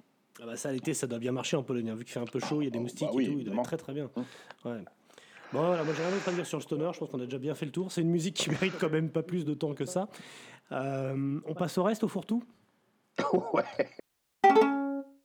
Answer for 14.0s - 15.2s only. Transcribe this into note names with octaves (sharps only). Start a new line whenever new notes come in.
G4
C#4
A4
C#4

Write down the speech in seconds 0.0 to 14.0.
Ah bah ça, l'été, ça doit bien marcher en Pologne. hein, Vu qu'il fait un peu chaud, il y a des moustiques bah oui, et tout, il doit être très très bien. Ouais. Bon, voilà, moi j'ai rien d'autre à dire sur le stoner. Je pense qu'on a déjà bien fait le tour. C'est une musique qui mérite quand même pas plus de temps que ça. Euh, on passe au reste, au fourre-tout? Ouais.